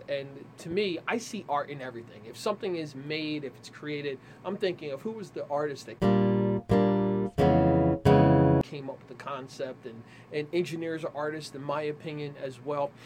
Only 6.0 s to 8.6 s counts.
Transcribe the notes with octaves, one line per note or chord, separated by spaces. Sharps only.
A#2 G3 A#3 D4
A#2 G3 A#3 D4
F2 C#3 E3 G#3 B3
F2 C#3 E3 G#3 B3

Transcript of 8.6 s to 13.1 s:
came up with the concept, and and engineers are artists, in my opinion, as well.